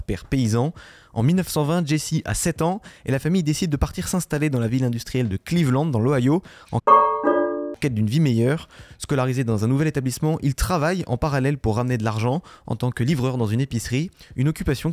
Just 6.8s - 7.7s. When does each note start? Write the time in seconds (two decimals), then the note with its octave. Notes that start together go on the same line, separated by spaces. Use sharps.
6.87 A4 D5 F#5 A#5 C#6
7.24 D4 F4 A4 D5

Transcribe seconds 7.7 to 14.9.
quête d'une vie meilleure. Scolarisé dans un nouvel établissement, il travaille en parallèle pour ramener de l'argent en tant que livreur dans une épicerie, une occupation